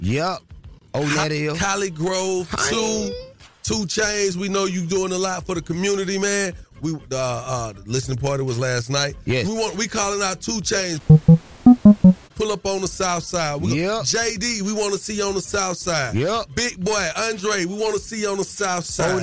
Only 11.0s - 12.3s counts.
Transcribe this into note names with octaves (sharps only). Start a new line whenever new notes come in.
D#3
E3
B3
G#3
F#3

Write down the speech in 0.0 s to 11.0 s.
Yep. Oh, that is. Collegrove 2. 2 Chainz. We know you doing a lot for the community, man. We uh, uh the listening party was last night. Yes. We want we calling out Two Chains.